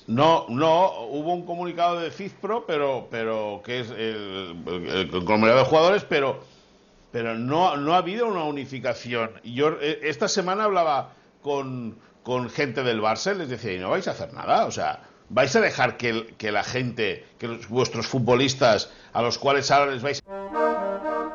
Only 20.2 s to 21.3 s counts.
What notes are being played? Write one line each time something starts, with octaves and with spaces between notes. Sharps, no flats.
G3
A#3 D#4
G3
A#3 D#4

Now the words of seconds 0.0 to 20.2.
No, no, hubo un comunicado de FIFPro, pero, pero que es el, el- el conglomerado de jugadores, pero, pero no, no ha habido una unificación. Yo eh, esta semana hablaba con, con gente del Barça les decía, y no vais a hacer nada, o sea, vais a dejar que, la gente, que los- vuestros futbolistas, a los cuales ahora les vais